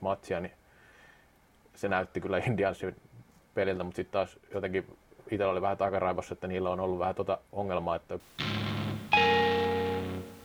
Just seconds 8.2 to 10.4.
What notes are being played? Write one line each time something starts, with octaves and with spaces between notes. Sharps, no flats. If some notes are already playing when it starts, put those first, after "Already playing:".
D2 G#2
F#2 A3 A#4 G#5